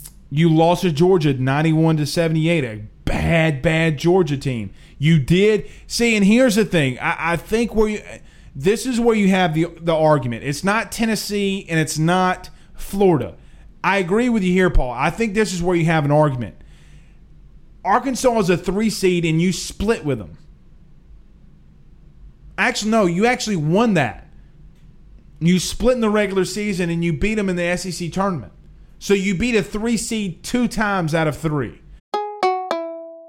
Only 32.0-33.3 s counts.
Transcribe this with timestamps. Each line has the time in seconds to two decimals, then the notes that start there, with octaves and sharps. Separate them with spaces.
32.14 G#4
32.43 F#4
32.71 E4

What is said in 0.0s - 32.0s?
you lost to Georgia 91 to 78. A bad, bad Georgia team. You did see, and here's the thing. I, I think where you this is where you have the the argument. It's not Tennessee and it's not Florida. I agree with you here, Paul. I think this is where you have an argument. Arkansas is a three seed and you split with them. Actually, no, you actually won that. You split in the regular season and you beat them in the SEC tournament. So you beat a three seed two times out of three.